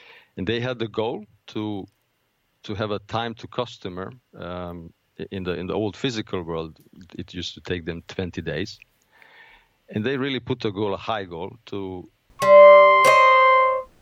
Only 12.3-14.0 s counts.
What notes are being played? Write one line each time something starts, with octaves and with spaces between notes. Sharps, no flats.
G3 C6
C5 C#5 D#5